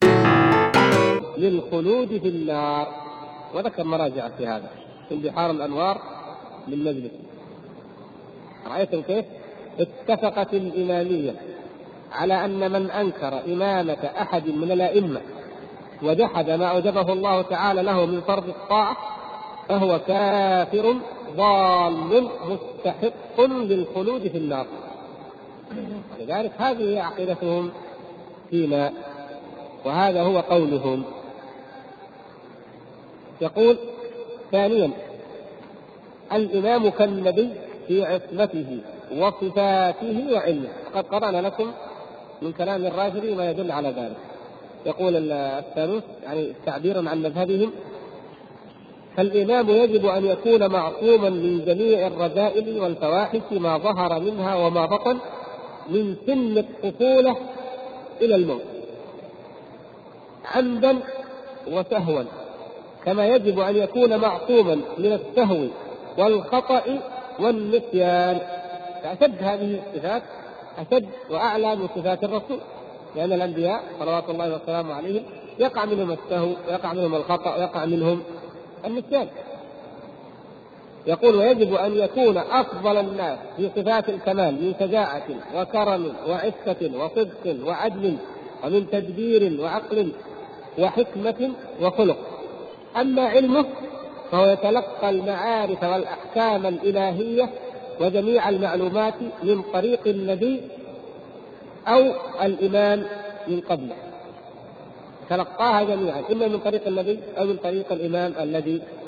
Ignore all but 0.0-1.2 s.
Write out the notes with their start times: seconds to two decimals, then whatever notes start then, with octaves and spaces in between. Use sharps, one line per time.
0.02 A#2 D3 E3 F#3 A3 F#4
0.24 G1
0.52 A4
0.74 C3 G3 A3 A#4 G#5 B5
0.92 A2 G3 B4 C#5